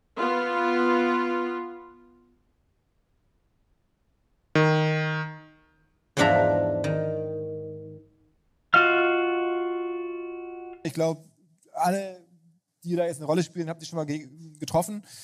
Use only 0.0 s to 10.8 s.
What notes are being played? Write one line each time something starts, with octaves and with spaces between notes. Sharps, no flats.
B3 F4
D#3
E2 G#2 F3 D4 E5 A#5
D#3
F4 F#4 D#5 F5 F6